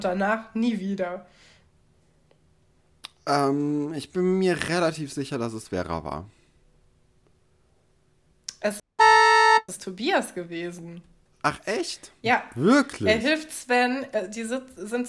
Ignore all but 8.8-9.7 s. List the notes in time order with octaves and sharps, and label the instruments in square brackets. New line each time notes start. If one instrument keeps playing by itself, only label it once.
[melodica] A4 A5 A#5